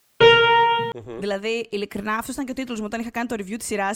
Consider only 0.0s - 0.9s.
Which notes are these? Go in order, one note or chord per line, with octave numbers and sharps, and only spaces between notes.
A#4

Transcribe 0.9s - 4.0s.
Δηλαδή, ειλικρινά, αυτός ήταν και ο τίτλος μου όταν είχα κάνει το review της σειράς.